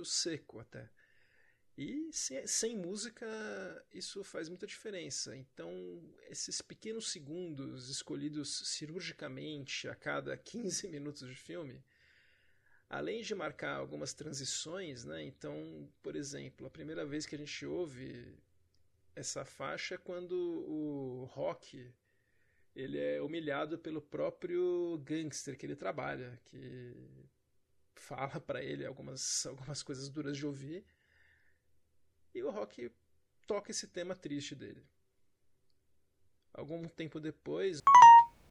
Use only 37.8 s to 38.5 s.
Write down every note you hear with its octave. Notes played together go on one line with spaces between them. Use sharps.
C#6
B5
A#5